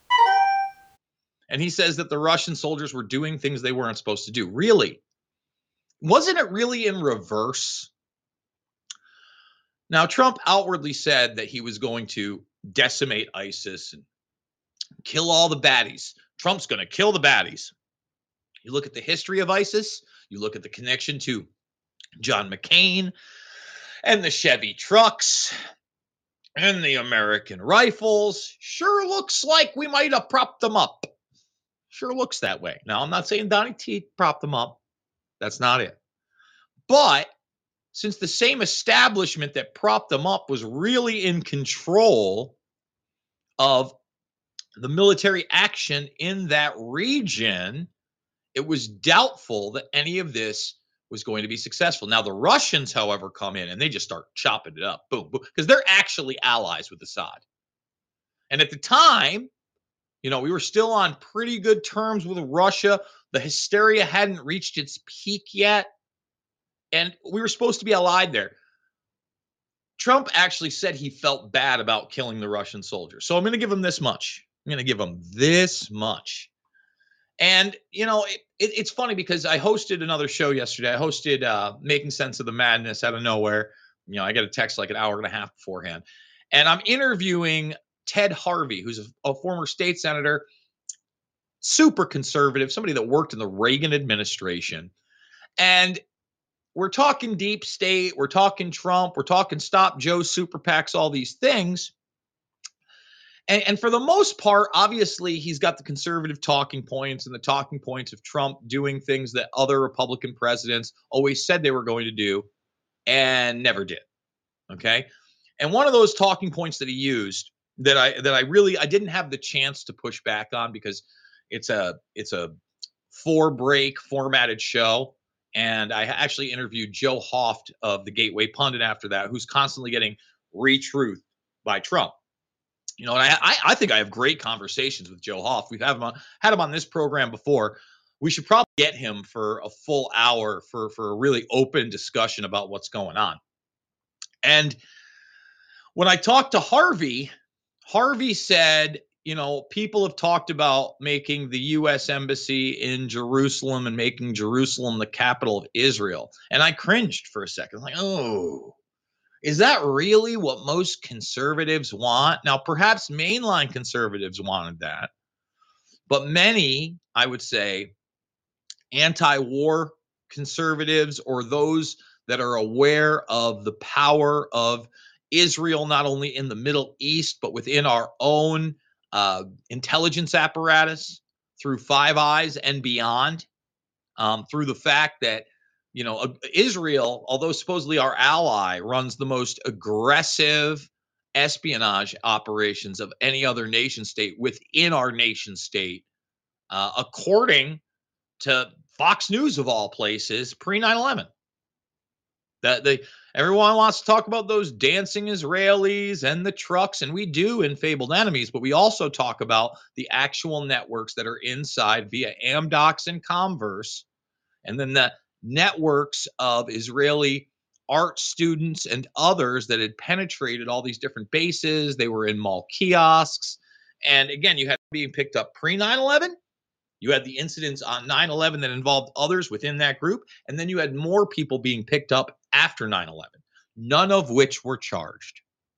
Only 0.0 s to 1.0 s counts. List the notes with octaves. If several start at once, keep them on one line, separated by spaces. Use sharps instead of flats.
B5
A#5
G5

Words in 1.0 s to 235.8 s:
And he says that the Russian soldiers were doing things they weren't supposed to do. Really? Wasn't it really in reverse? Now, Trump outwardly said that he was going to decimate ISIS and kill all the baddies. Trump's going to kill the baddies. You look at the history of ISIS, you look at the connection to John McCain and the Chevy trucks and the American rifles. Sure looks like we might have propped them up. Sure looks that way. Now, I'm not saying Donnie T propped them up. That's not it. But since the same establishment that propped them up was really in control of the military action in that region, it was doubtful that any of this was going to be successful. Now, the Russians, however, come in and they just start chopping it up, boom, boom, because they're actually allies with Assad. And at the time, you know, we were still on pretty good terms with Russia. The hysteria hadn't reached its peak yet. And we were supposed to be allied there. Trump actually said he felt bad about killing the Russian soldiers. So I'm going to give him this much. I'm going to give him this much. And you know, it, it, it's funny because I hosted another show yesterday. I hosted uh, "Making Sense of the Madness" out of nowhere. You know, I get a text like an hour and a half beforehand, and I'm interviewing Ted Harvey, who's a, a former state senator, super conservative, somebody that worked in the Reagan administration, and we're talking deep state, we're talking Trump, we're talking stop Joe super PACs, all these things. And, and for the most part, obviously, he's got the conservative talking points and the talking points of Trump doing things that other Republican presidents always said they were going to do and never did. Okay. And one of those talking points that he used that I that I really I didn't have the chance to push back on because it's a it's a four break formatted show. And I actually interviewed Joe Hoft of the Gateway Pundit after that, who's constantly getting retruth by Trump. You know, and I, I think I have great conversations with Joe Hoft. We've had him on, had him on this program before. We should probably get him for a full hour for for a really open discussion about what's going on. And when I talked to Harvey, Harvey said, you know, people have talked about making the U.S. embassy in Jerusalem and making Jerusalem the capital of Israel. And I cringed for a second, like, oh, is that really what most conservatives want? Now, perhaps mainline conservatives wanted that, but many, I would say, anti war conservatives or those that are aware of the power of Israel, not only in the Middle East, but within our own uh, intelligence apparatus through Five Eyes and beyond, um, through the fact that you know, Israel, although supposedly our ally, runs the most aggressive espionage operations of any other nation state within our nation state, uh, according to Fox News of all places, pre 9 11. That they everyone wants to talk about those dancing Israelis and the trucks, and we do in Fabled Enemies, but we also talk about the actual networks that are inside via Amdocs and Comverse, and then the networks of Israeli art students and others that had penetrated all these different bases. They were in mall kiosks. And again, you had being picked up pre 9 11. You had the incidents on 9 11 that involved others within that group. And then you had more people being picked up after 9 11, none of which were charged.